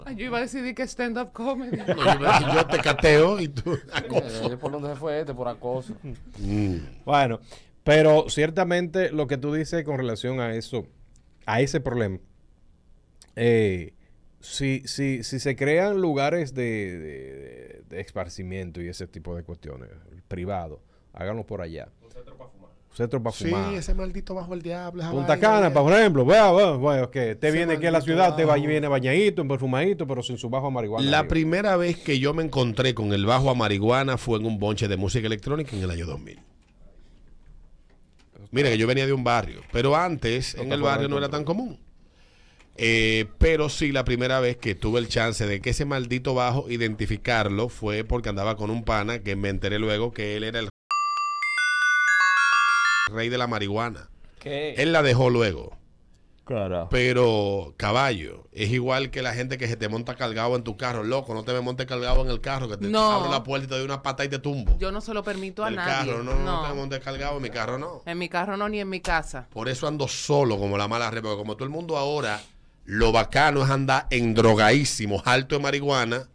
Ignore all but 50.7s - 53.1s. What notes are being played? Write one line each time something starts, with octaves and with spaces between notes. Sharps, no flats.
D6
D6
C7
F#6
F#6
G#6
C#6
F6
D6
F6
A6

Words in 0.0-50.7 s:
Ay, yo iba a decir que stand-up comedy. No, yo, yo te cateo y tú. Eh, ¿Por dónde se fue este? Por acoso. Mm. Bueno, pero ciertamente lo que tú dices con relación a eso, a ese problema, eh, si, si, si se crean lugares de, de- de esparcimiento y ese tipo de cuestiones, privados, háganlo por allá. Un centro para fumar. Centro para Sí, fumar. ese maldito bajo el diablo. Punta vaina, Cana, por ejemplo, vea, vea, vea, que te viene aquí a la ciudad, te va, viene bañadito, perfumadito, pero sin su bajo a marihuana. La arriba. primera vez que yo me encontré con el bajo a marihuana fue en un bonche de música electrónica en el año 2000. Mira que yo venía de un barrio, pero antes en el barrio no era tan común. Eh, pero sí, la primera vez que tuve el chance de que ese maldito bajo identificarlo fue porque andaba con un pana que me enteré luego que él era el